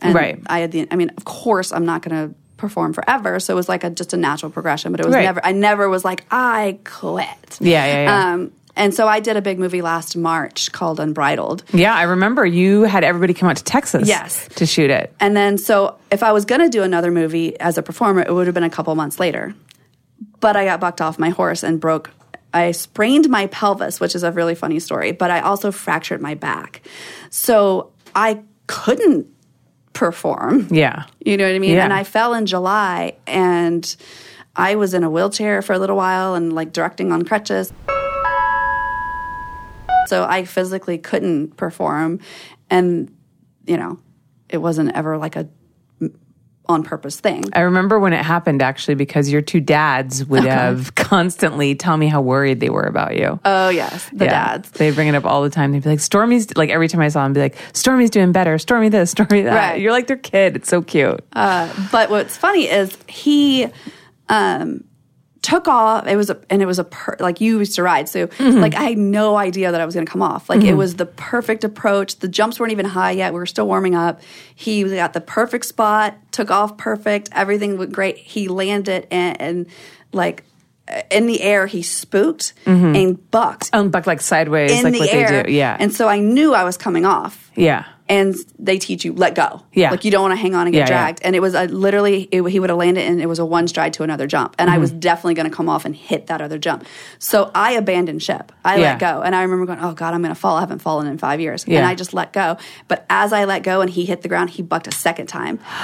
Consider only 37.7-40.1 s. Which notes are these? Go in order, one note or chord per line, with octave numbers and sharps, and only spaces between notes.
C#5 C#6 E6
A5 B5 G#6
F#5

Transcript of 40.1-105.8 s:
So I physically couldn't perform. And, you know, it wasn't ever like a on purpose thing. I remember when it happened actually because your two dads would have constantly tell me how worried they were about you. Oh yes, the Yeah. dads. They'd bring it up all the time. They'd be like, Stormy's, like every time I saw them, be like, Stormy's doing better. Stormy this, Stormy that. Right. You're like their kid. It's so cute. But what's funny is he um, took off. It was a, and it was a per, like you used to ride, so mm-hmm. like I had no idea that I was going to come off. Like it mm-hmm. was the perfect approach. The jumps weren't even high yet. We were still warming up. He got the perfect spot. Took off perfect. Everything went great. He landed and, and like uh, in the air, he spooked mm-hmm. and bucked um, bucked like sideways, in like the what air. they do. Yeah. and so I knew I was coming off yeah. And they teach you let go. Yeah. like you don't want to hang on and get Yeah, yeah. dragged. And it was a, literally it, he would have landed and it was a one stride to another jump, and I Mm-hmm. was definitely going to come off and hit that other jump. So I abandoned ship. I Yeah. let go, and I remember going, "Oh God, I'm going to fall. I haven't fallen in five years." Yeah. And I just let go. But as I let go and he hit the ground, he bucked a second time,